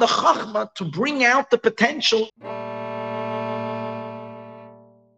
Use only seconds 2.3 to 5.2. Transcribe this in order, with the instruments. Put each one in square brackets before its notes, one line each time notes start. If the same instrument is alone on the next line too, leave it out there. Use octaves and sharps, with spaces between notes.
[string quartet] A#2 G3 A3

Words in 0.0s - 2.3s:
the chachma to bring out the potential,